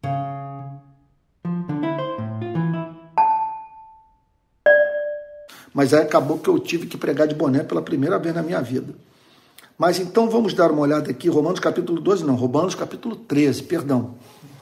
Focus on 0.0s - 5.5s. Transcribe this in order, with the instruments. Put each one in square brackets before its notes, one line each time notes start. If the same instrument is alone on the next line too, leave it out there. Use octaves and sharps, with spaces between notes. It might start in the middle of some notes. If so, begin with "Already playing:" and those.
[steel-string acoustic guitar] C#3
[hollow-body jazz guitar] F3
D3
E4
C5
A2
F4
E3
E4
[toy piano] A5
D5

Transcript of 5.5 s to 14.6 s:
Mas aí acabou que eu tive que pregar de boné pela primeira vez na minha vida. Mas então vamos dar uma olhada aqui, Romanos capítulo 12, não, Romanos capítulo 13, perdão.